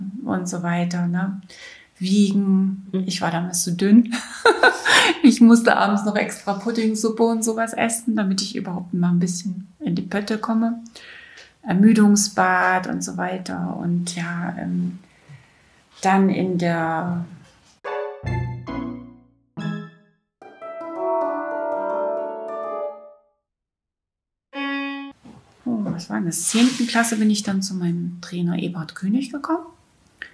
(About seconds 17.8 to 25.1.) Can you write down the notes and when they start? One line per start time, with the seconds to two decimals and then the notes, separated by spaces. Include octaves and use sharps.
17.84 G#4 B4 C#5 D5 F#5 A5
18.23 C2 F#2 B2 F3 A5 C7
18.67 A#1 B3 C#4 E4 C6 C#6
19.57 E3 G#3 E6 G#6 A6
20.42 G5
20.61 E5
20.81 E4
20.95 F#3
21.21 D4
21.51 A#4
21.72 G3
21.89 A3
22.17 C#5
22.48 D5
22.63 G#4
24.54 C#4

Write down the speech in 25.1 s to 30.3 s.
oh, was war das? Zehnten Klasse bin ich dann zu meinem Trainer Eberhard König gekommen.